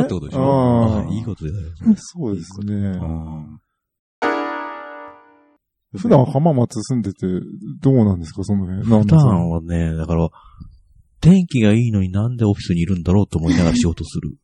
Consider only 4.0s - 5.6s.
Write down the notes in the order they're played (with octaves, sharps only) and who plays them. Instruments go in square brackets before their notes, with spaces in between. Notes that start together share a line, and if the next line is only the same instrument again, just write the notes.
[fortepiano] D4 E4 G#4 A#4 F#5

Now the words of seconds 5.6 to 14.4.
普段浜松住んでて、どうなんですか、その辺。普段はね、だから、天気がいいのになんでオフィスにいるんだろうと思いながら仕事する。